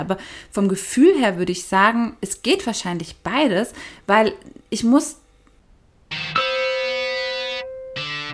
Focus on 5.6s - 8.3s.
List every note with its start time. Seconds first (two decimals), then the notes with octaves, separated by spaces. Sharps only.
6.12 D#3 F3
6.36 B3 C5 E6
7.97 D3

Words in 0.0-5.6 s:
Aber vom Gefühl her würde ich sagen, es geht wahrscheinlich beides, weil ich muss